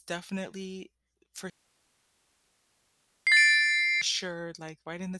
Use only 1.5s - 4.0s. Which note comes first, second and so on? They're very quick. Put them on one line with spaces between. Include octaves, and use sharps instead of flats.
C7 A6 D7